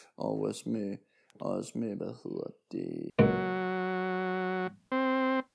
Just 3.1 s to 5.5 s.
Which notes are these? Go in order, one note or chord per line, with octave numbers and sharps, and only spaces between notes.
C#2 A#2 F#3 G#3
C4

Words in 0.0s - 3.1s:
og også med, og også med, hvad hedder det,